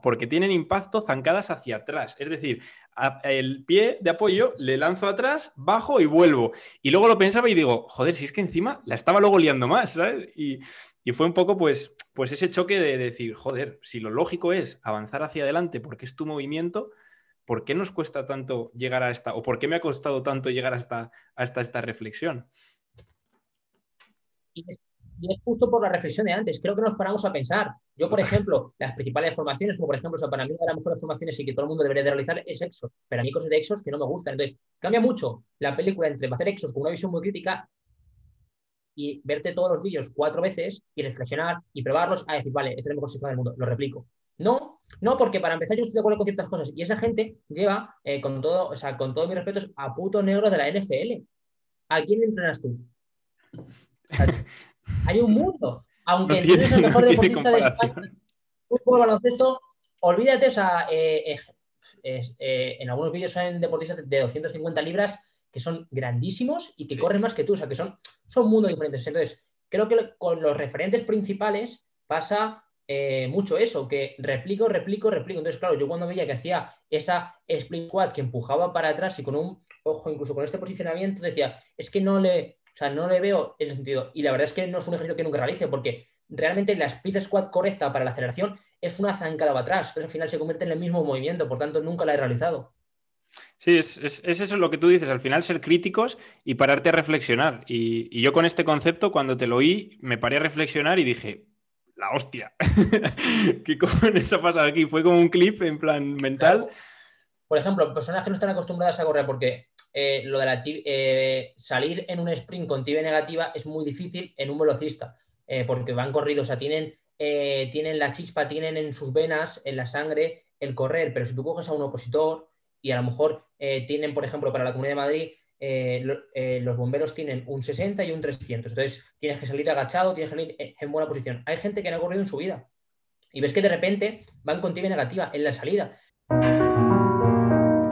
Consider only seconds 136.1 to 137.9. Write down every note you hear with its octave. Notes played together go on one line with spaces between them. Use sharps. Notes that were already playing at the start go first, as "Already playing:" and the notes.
B2 D#4
F#4
A#2
G3
A#2 A#3
D#4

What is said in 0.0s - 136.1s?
porque tienen impacto zancadas hacia atrás. Es decir, el pie de apoyo le lanzo atrás, bajo y vuelvo. Y luego lo pensaba y digo, joder, si es que encima la estaba luego liando más, ¿sabes? Y, y fue un poco, pues, pues ese choque de decir, joder, si lo lógico es avanzar hacia adelante porque es tu movimiento, ¿por qué nos cuesta tanto llegar a esta, o por qué me ha costado tanto llegar hasta, hasta esta reflexión? Y es, justo por la reflexión de antes, creo que nos paramos a pensar. Yo, por ejemplo, las principales formaciones, como por ejemplo, para mí una de las mejores formaciones y que todo el mundo debería de realizar es Exos, pero a mí cosas de Exos que no me gustan. Entonces, cambia mucho la película entre hacer Exos con una visión muy crítica y verte todos los vídeos cuatro veces y reflexionar y probarlos a decir, vale, este es el mejor sistema del mundo, lo replico. No, no, porque para empezar yo estoy de acuerdo con ciertas cosas y esa gente lleva, eh, con todo, o sea, con todos mis respetos, a puto negro de la NFL. ¿A quién entrenas tú? Hay un mundo. Aunque no el mejor deportista de España, fútbol, baloncesto, olvídate, o sea, eh, eh, en algunos vídeos son deportistas de 250 libras que son grandísimos y que corren más que tú, o sea, que son, son mundos diferentes. Entonces, creo que con los referentes principales pasa eh, mucho eso, que replico, replico, replico. Entonces, claro, yo cuando veía que hacía esa split squat que empujaba para atrás y con un, ojo, incluso con este posicionamiento, decía, es que no le, sea, no le veo ese sentido. Y la verdad es que no es un ejercicio que nunca realice, porque realmente la split squat correcta para la aceleración es una zancada para atrás. Entonces, al final se convierte en el mismo movimiento, por tanto, nunca la he realizado. Sí, es, es, eso lo que tú dices, al final ser críticos y pararte a reflexionar. Y, yo con este concepto, cuando te lo oí, me paré a reflexionar y dije, la hostia, ¿qué cojones ha pasado aquí? Fue como un clip en plan mental. Por ejemplo, personas que no están acostumbradas a correr, porque eh, lo de la eh, salir en un sprint con tibia negativa es muy difícil en un velocista, eh, porque van corridos, o sea, tienen, tienen la chispa, tienen en sus venas, en la sangre, el correr, pero si tú coges a un opositor y a lo mejor tienen, por ejemplo, para la Comunidad de Madrid, los bomberos tienen un 60 y un 300. Entonces, tienes que salir agachado, tienes que salir en buena posición. Hay gente que no ha corrido en su vida y ves que de repente van con tibia negativa en la salida,